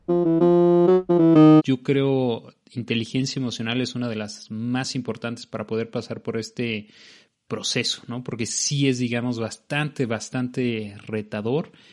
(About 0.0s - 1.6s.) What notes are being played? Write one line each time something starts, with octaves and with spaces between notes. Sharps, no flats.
F3
E3
F3
F#3
F3
E3
D#3